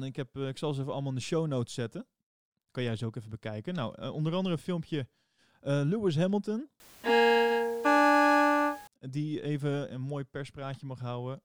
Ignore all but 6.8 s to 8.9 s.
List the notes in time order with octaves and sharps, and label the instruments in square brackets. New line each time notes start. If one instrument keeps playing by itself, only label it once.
[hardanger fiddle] A#3 G#5
[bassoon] D4 [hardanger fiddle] G#5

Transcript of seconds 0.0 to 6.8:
Ik, heb, eh, ik zal ze even allemaal in de show notes zetten. Kan jij ze ook even bekijken. Nou, eh, onder andere een filmpje eh, Lewis Hamilton.